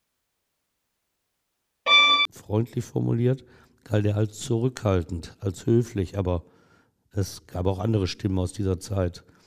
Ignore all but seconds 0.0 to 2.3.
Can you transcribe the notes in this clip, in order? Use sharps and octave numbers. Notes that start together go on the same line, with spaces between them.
D6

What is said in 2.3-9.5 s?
Freundlich formuliert galt er als zurückhaltend, als höflich, aber es gab auch andere Stimmen aus dieser Zeit.